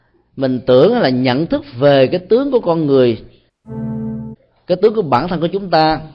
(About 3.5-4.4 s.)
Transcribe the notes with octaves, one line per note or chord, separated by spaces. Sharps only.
D2 C3 A3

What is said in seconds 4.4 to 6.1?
cái tướng của bản thân của chúng ta